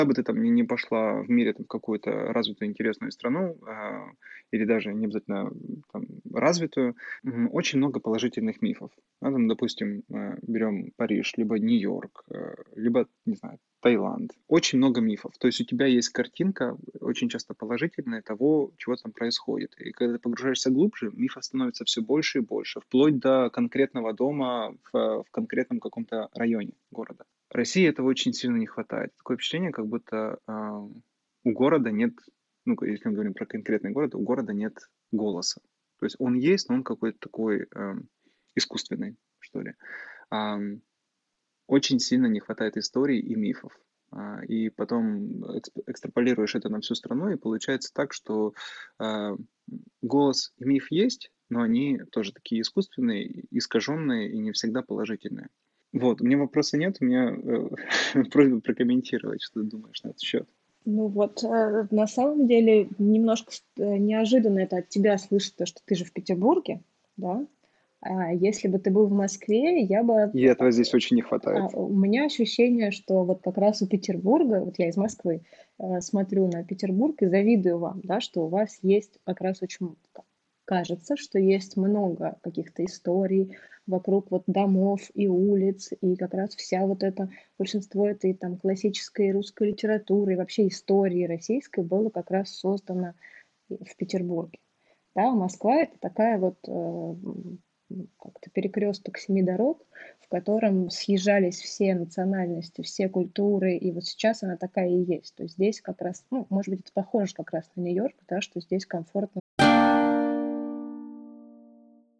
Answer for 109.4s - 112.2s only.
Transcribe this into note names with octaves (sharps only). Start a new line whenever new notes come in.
A#3 D4 G5